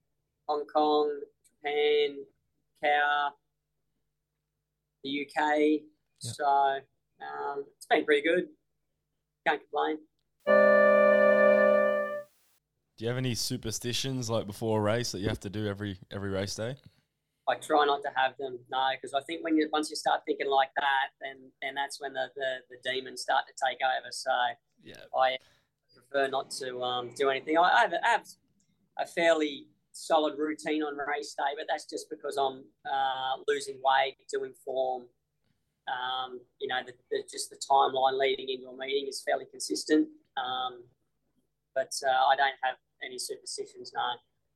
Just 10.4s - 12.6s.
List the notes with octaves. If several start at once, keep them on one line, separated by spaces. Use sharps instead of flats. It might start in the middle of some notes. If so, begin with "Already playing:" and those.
C3 G#3 D5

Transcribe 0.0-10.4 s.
Hong Kong, Japan, Macau, the UK. Yeah. So um, it's been pretty good. Can't complain.